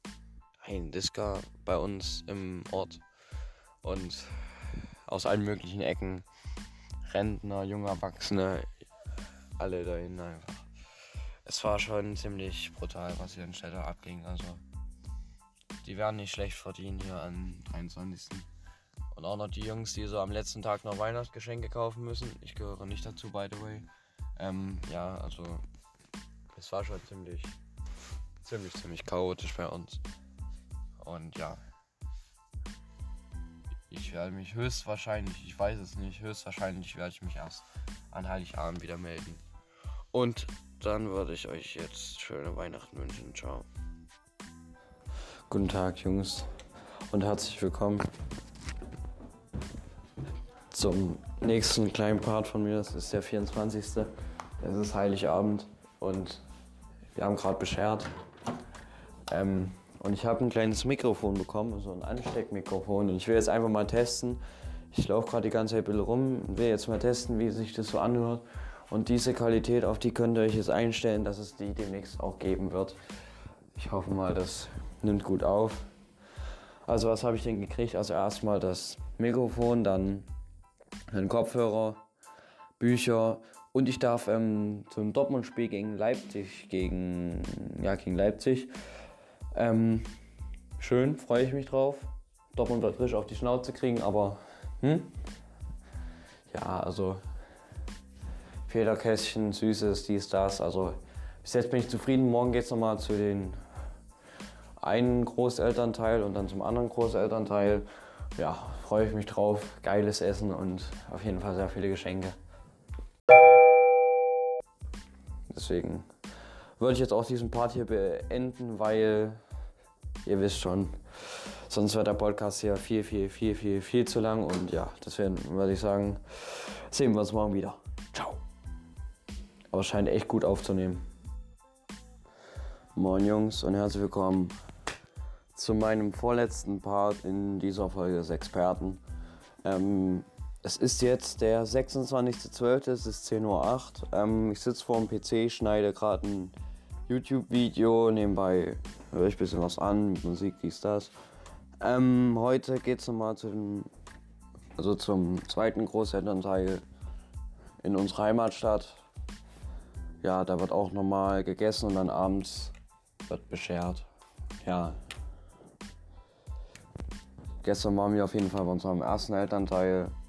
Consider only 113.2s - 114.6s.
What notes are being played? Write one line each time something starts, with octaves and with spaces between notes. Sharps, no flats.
B4 D#5 G5 D7